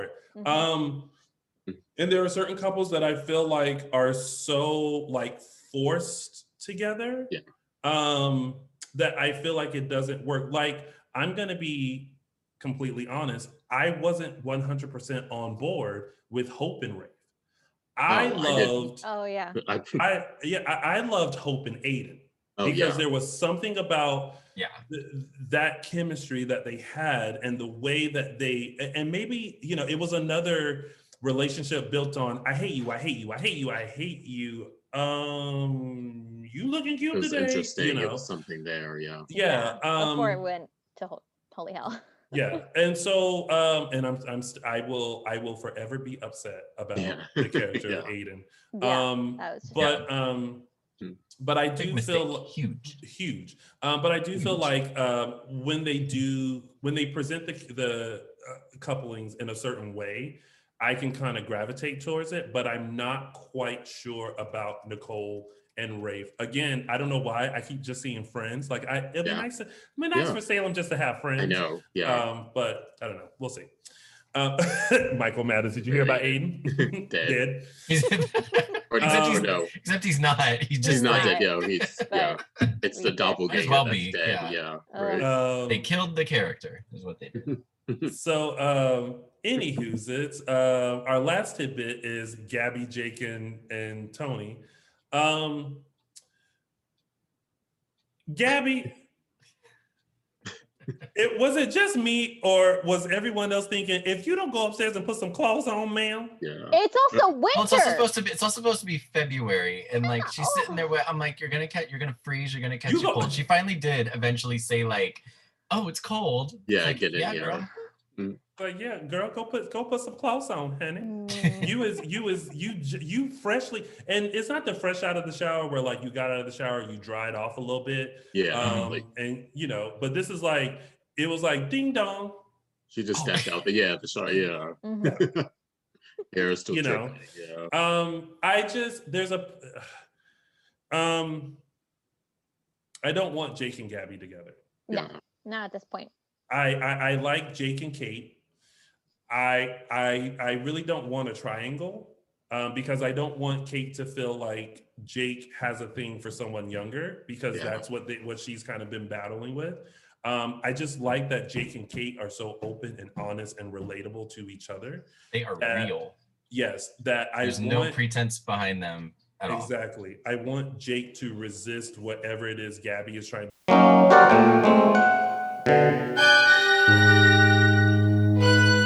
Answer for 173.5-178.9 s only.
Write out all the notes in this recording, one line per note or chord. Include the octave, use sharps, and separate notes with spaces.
F#3 A#3 C#4 D#4
F#4 G4 A#4 C5 D5 F#5
A#2 A3 G5
G#3 A3 C4
F#5
B2 D3
D5 G#5 F#6 G6
G4 A#6
G#2
B4 F#6